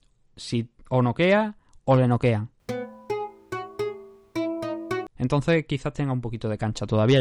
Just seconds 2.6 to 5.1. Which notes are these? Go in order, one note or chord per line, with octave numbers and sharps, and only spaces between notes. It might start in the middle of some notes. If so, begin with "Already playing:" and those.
B3
G#4
F#4
G#4
E4
D#4
F#4